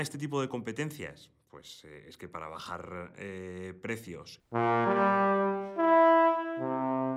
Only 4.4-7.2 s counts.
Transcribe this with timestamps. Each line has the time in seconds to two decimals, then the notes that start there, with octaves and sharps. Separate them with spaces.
4.53 A#2
4.86 G3
5.78 E4
6.59 C3